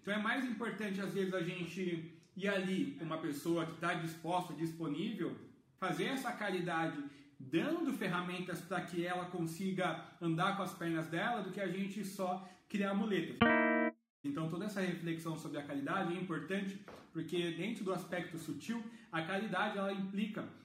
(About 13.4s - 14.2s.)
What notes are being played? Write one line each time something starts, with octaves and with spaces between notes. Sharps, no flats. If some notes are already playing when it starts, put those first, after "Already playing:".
A#3 D#4 E4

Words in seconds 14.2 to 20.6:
Então toda essa reflexão sobre a caridade é importante porque dentro do aspecto sutil, a caridade ela implica